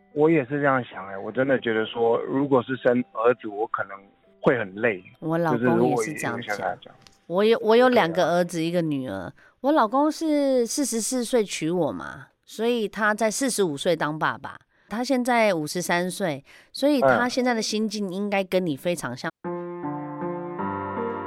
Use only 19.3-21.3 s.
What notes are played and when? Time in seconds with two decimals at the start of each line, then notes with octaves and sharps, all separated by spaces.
19.44 F3
19.83 D3
20.21 F3
20.59 G2
20.97 A#3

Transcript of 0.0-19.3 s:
我也是这样想哎，我真的觉得说，如果是生儿子，我可能会很累。我老公也是这样讲。我有我有两个儿子，一个女儿。我老公是四十四岁娶我嘛。所以他在四十五岁当爸爸，他现在五十三岁，所以他现在的心境应该跟你非常像。